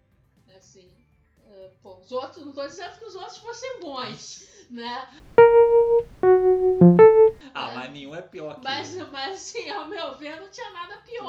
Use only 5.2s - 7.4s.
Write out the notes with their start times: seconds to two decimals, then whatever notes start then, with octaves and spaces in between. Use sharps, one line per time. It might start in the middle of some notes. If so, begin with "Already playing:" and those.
5.38 A#4
6.23 F#4
6.81 F3
6.99 A4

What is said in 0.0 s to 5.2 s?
Assim, é, pô, os outros, não tô dizendo que os outros fossem bons, né?